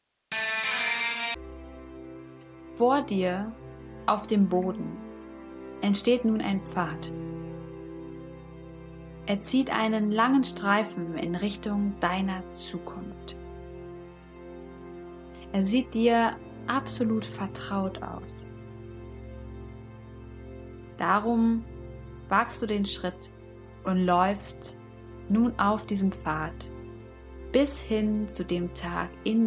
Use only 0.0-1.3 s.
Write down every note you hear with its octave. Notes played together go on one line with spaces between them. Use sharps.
A3
C4
B3
A#3